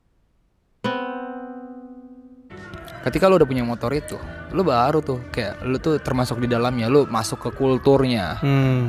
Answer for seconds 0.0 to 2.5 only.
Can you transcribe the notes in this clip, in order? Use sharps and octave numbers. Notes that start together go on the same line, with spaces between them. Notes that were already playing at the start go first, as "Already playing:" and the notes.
B3 C4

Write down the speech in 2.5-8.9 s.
ketika lu udah punya motor itu lu baru tuh kayak lu tuh termasuk di dalamnya lu masuk ke kulturnya Hmm.